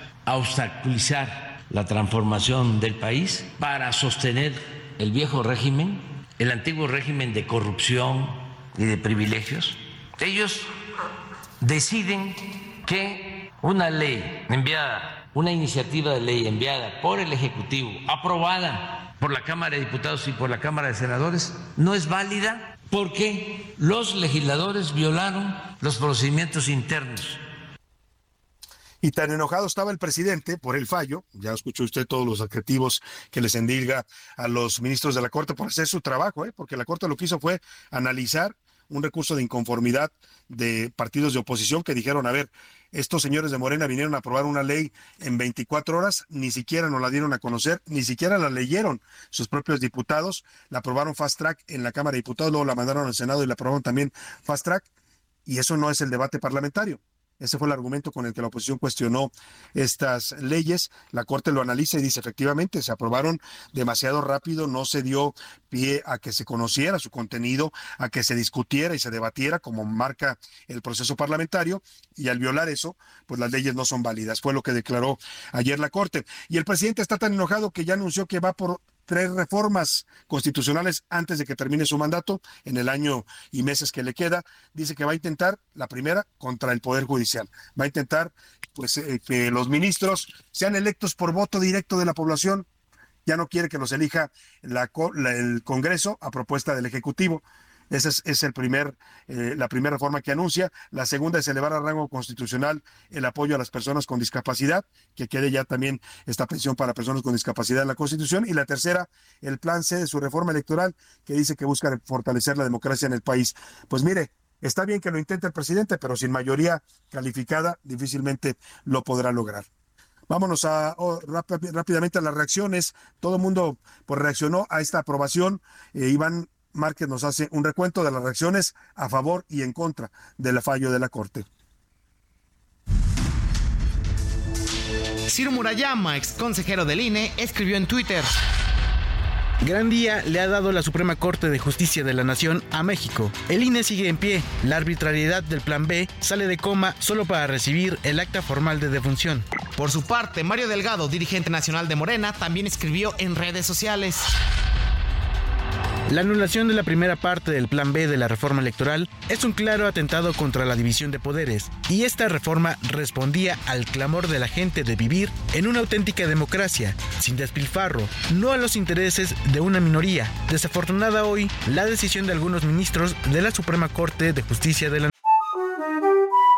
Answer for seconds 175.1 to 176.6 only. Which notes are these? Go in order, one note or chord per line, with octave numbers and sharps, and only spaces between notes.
A5
D#6
F#4
D#4
G4
B5